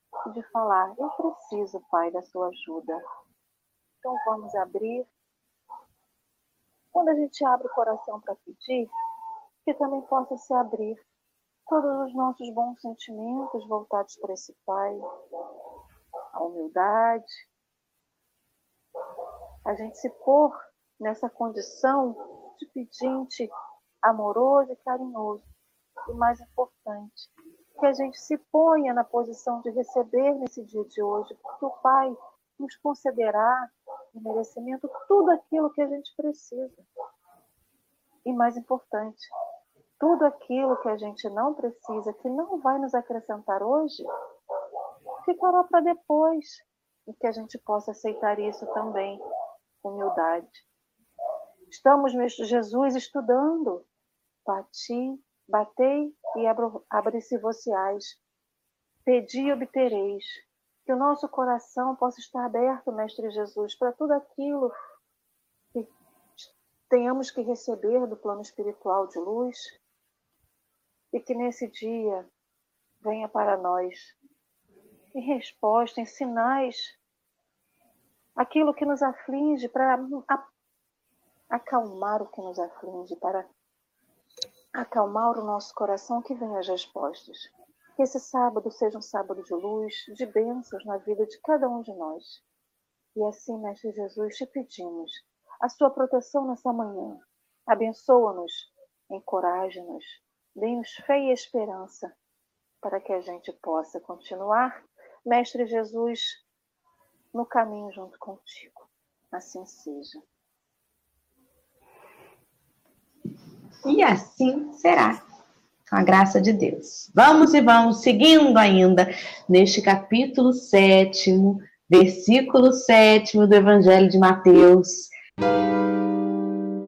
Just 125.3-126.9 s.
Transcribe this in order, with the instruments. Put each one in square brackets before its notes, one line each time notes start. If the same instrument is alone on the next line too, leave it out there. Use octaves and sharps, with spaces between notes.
[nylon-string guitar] G3 D#4 G4 G#4 B4 F5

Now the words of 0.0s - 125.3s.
e de falar: Eu preciso, Pai, da sua ajuda. Então vamos abrir. Quando a gente abre o coração para pedir, que também possa se abrir todos os nossos bons sentimentos voltados para esse Pai, a humildade, a gente se pôr nessa condição de pedinte amoroso e carinhoso. E mais importante, que a gente se ponha na posição de receber nesse dia de hoje, porque o Pai nos concederá em merecimento tudo aquilo que a gente precisa. E mais importante, tudo aquilo que a gente não precisa, que não vai nos acrescentar hoje, ficará para depois. E que a gente possa aceitar isso também humildade. Estamos, Jesus, estudando. Bati Batei e abri-se-vos-eis. Pedi e obtereis. Que o nosso coração possa estar aberto, Mestre Jesus, para tudo aquilo que tenhamos que receber do plano espiritual de luz. E que nesse dia venha para nós em resposta, em sinais, aquilo que nos aflige, para acalmar o que nos aflige, para acalmar o nosso coração que venha as respostas. Que esse sábado seja um sábado de luz, de bênçãos na vida de cada um de nós. E assim, Mestre Jesus, te pedimos a sua proteção nessa manhã. Abençoa-nos encoraje-nos, dê-nos fé e esperança para que a gente possa continuar, Mestre Jesus, no caminho junto contigo. Assim seja. E assim será, com a graça de Deus. Vamos e vamos, seguindo ainda neste capítulo sétimo, versículo sétimo do Evangelho de Mateus,